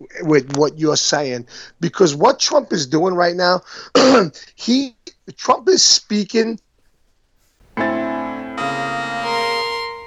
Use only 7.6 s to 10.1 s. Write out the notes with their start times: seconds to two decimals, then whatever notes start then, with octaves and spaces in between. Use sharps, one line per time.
7.77 A2 D3 C4 E5 G#5 A6 C#7
8.58 C#3 A#3 F5 D#6
9.22 A#4 C6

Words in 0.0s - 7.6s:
with what you're saying because what Trump is doing right now, he Trump is speaking